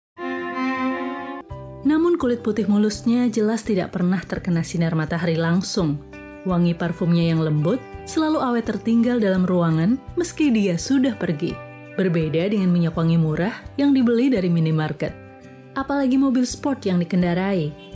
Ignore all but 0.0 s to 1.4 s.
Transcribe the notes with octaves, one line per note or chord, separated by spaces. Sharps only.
C4 F4
C4
C#4 F4